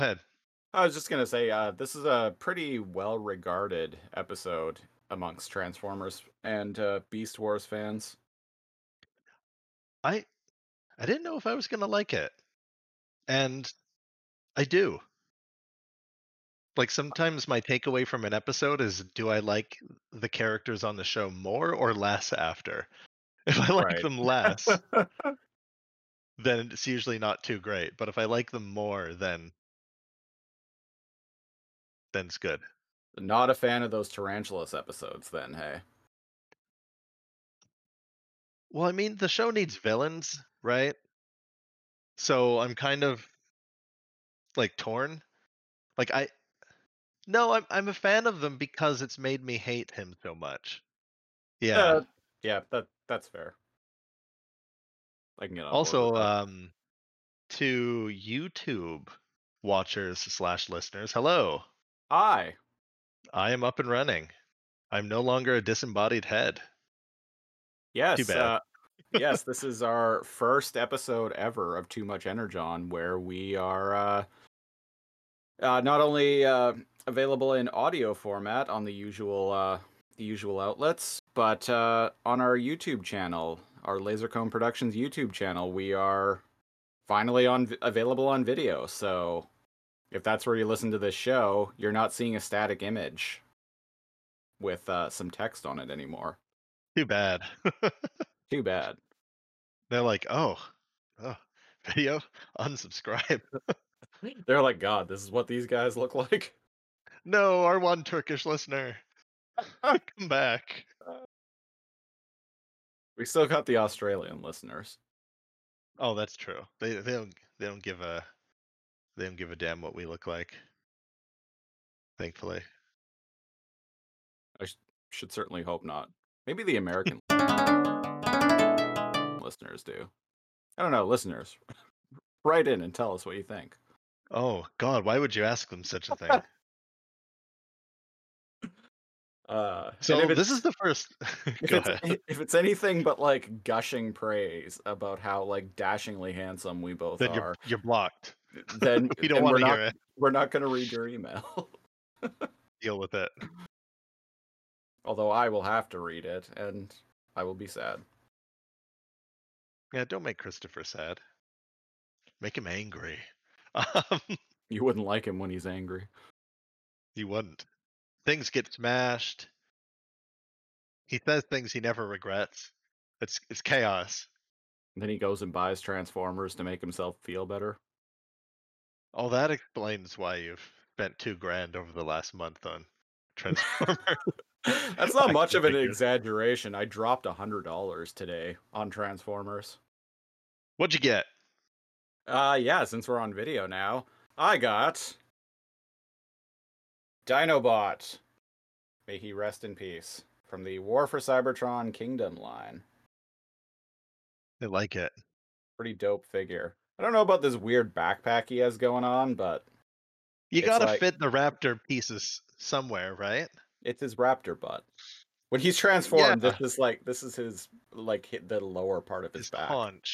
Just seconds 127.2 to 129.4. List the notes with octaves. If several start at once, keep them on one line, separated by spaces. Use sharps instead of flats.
A2 D4
C#4
G#3 B3
C#4
D3 D4
G#3
D3
G#3 B3
C#4
B2 D4
E4
G#3 A4
B2 E5
G#3
D3 D5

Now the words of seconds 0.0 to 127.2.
ahead. I was just gonna say, uh, this is a pretty well-regarded episode amongst Transformers and uh, Beast Wars fans. I I didn't know if I was gonna like it, and I do. Like sometimes my takeaway from an episode is do I like the characters on the show more or less after? If I like Right. them less, then it's usually not too great. But if I like them more, then then it's good. Not a fan of those Tarantulas episodes, then. Hey, Well, I mean, the show needs villains, right? So I'm kind of like torn. Like I No, I'm I'm a fan of them because it's made me hate him so much. Yeah. Uh, yeah, that that's fair. I can get on also um to YouTube watchers slash listeners, hello. hi. I am up and running. I'm no longer a disembodied head. Yes. bad. Uh, yes, this is our first episode ever of Too Much Energon, where we are uh, uh, not only uh, available in audio format on the usual uh, the usual outlets, but uh, on our YouTube channel, our Lasercomb Productions YouTube channel, we are finally on available on video. So if that's where you listen to this show, you're not seeing a static image with uh, some text on it anymore. Too bad. Too bad. They're like, oh, oh, video, unsubscribe. They're like, God, this is what these guys look like. No, our one Turkish listener. Come back. We still got the Australian listeners. Oh, that's true. They they don't they don't give a they don't give a damn what we look like. Thankfully. I sh- should certainly hope not. Maybe the American